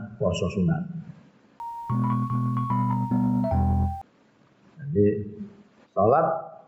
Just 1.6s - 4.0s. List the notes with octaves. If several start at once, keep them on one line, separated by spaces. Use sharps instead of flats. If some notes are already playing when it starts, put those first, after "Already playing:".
Already playing: A#5
B2 G#3 B3 C#6
B5
C#6
B2 G#3 B3 C#6
C#6
B2 G3 B3 B5
A#5
B2 G3 B3
E5
E2 B2 G3 G5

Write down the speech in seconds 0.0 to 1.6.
puasa sunat.